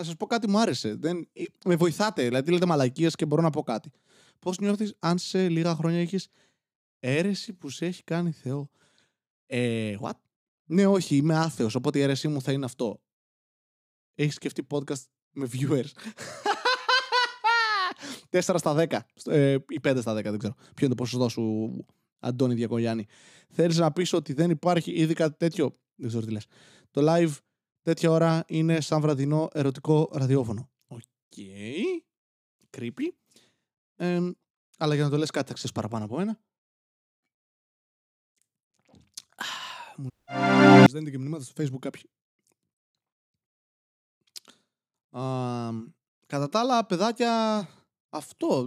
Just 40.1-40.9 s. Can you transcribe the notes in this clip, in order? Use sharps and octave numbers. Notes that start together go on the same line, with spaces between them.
C3 G3 D4 F5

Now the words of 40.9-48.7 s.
στέλνετε και μηνύματα στο facebook κάποιοι. Α, κατά τα άλλα, παιδάκια, αυτό.